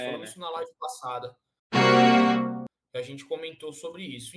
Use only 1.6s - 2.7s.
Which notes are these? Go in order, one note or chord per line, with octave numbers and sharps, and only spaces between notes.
C3 G3 A#3 F#4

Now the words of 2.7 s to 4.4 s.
que a gente comentou sobre isso.